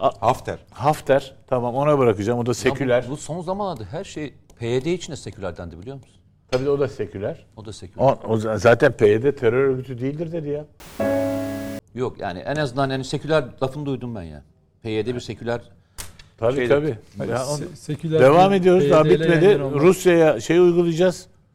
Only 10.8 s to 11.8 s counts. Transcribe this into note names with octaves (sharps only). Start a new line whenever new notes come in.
G#2 G#3 C#4 C#5 E5